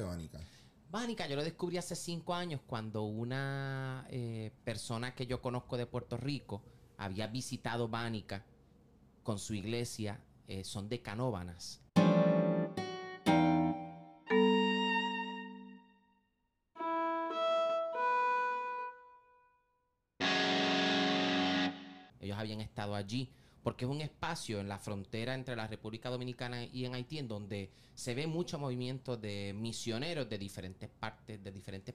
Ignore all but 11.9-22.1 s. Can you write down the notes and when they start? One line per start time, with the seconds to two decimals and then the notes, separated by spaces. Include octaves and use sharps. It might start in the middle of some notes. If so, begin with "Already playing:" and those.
11.96 E3 F3 G3 A3 C#4 D4
12.77 F#4
13.26 E2 D#4 F5 G5
14.30 G3 B3 A4 A#5
16.78 E4
17.32 E5
17.95 B4
20.21 F#2 G#3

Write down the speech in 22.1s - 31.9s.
Ellos habían estado allí porque es un espacio en la frontera entre la República Dominicana y en Haití en donde se ve mucho movimiento de misioneros de diferentes partes, de diferentes